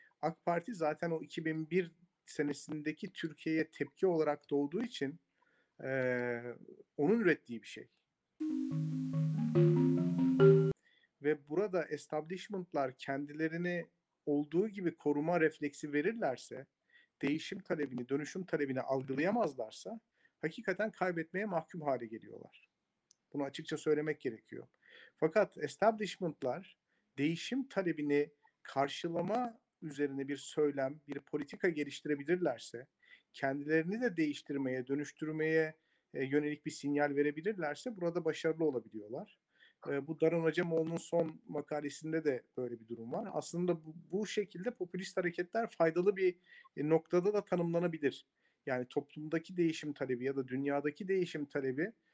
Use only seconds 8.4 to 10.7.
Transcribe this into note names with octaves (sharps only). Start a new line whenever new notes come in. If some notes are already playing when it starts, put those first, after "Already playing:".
Already playing: D#4
C4
D#3
C4
D#3
G3 A#3
D#3 F4
C4
F3
C4
D#3 G4